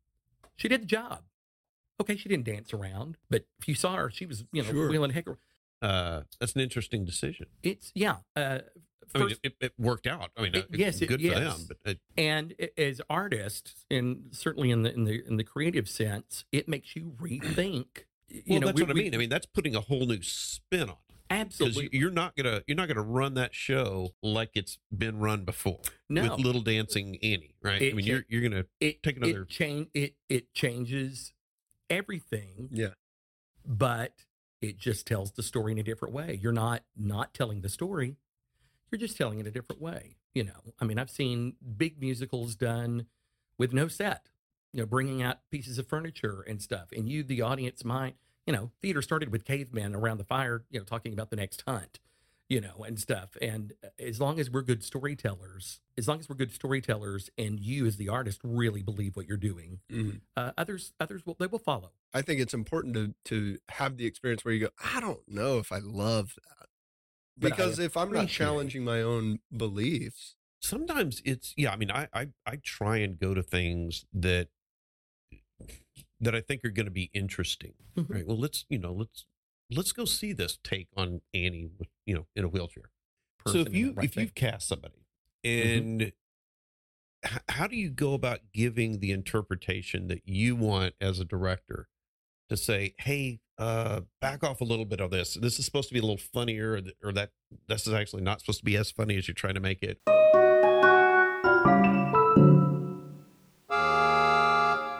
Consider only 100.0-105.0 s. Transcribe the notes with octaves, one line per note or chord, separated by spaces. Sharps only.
D#5
F#4
G#5
F#4
F4 F#4 D5 G5 B5 F6
C#3 G3 C#4 E4 F5 D6
E7
A4 B5 E6
D3 F#3 C5
D#2 G#4 F5 D6 E6